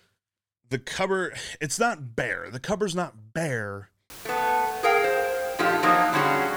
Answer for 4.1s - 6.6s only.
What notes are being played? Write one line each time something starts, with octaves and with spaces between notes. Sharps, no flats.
A3 B3
G#4 A#4 F5 G5
C5
A#2 F3 A3 D#4 F4 G4
F3 F#3 A#3 D#4
D3 G3 C#4 F#4 G#4